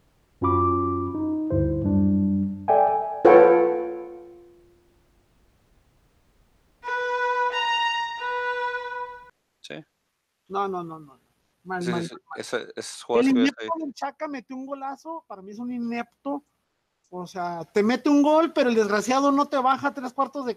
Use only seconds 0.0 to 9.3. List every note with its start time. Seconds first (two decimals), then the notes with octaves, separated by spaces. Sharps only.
0.41 F#2 C#4 F4 F#4 B5 D6
1.15 D#4
1.51 D2 G2 E4 C5
1.83 F#2 G3 D4
2.68 A4 D5 E5 G5 G#5
3.25 F4 A4 B4 C#5 F#5 G5
6.84 B4
7.53 A#5
8.19 B4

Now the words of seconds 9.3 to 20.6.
Sí. No, no, no, no. Mal, mal, el inepto del Chaca metió un golazo, para mí es un inepto. O sea, te mete un gol, pero el desgraciado no te baja tres cuartos de